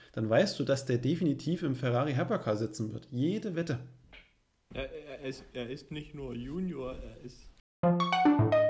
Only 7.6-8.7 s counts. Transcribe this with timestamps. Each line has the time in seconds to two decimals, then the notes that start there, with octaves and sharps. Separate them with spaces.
7.83 F3
8.00 C#6
8.13 F#5
8.25 D4
8.39 A2
8.52 D#5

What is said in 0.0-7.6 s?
dann weißt du, dass der definitiv im Ferrari Hypercar sitzen wird. Jede Wette. er, er, ist, er ist nicht nur Junior, er ist